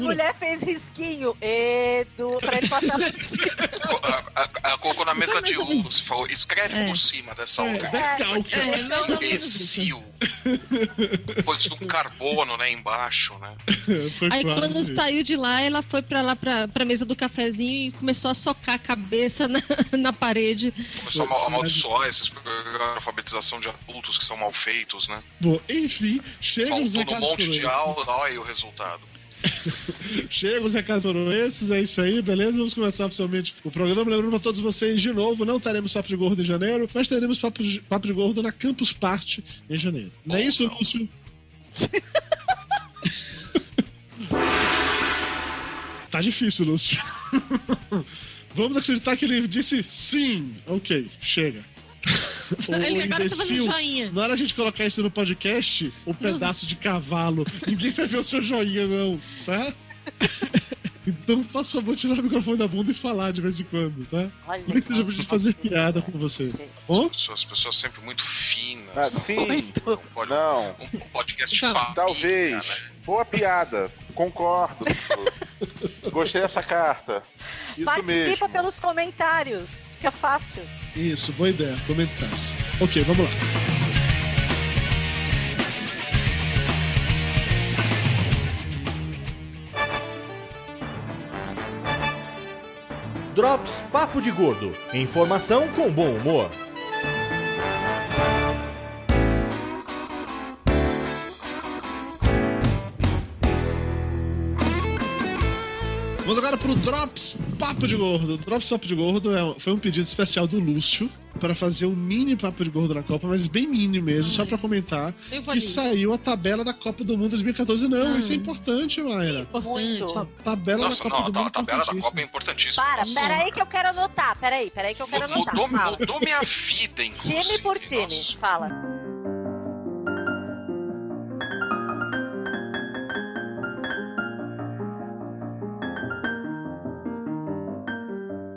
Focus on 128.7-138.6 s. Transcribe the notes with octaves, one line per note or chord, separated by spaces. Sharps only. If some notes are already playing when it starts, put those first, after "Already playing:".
Already playing: C#2 G6
C4
G3
G2
G1
G1
F3
G2 F6
G6
G1 F6
G1
F3
A#2
A#1
C4
G#6
G3 G6
F6
A#2 D#6
A#1 D#6
F6
C4 G6
G3
G6
A#2 G#6
C2 G#6
C4 G#6
G6
G#3 G#6
A#2 G6
C2
F6
C4
G#6
G6
G#3
A#2 F6
A#1
A#1
G#3
A#2
A#1
A#1
G#3
F2 G#6
G6
F1
F6
A#3 G6
D#3
F2
F1
A#3
D#3
G2
G#1
A#3 G6
G3
G2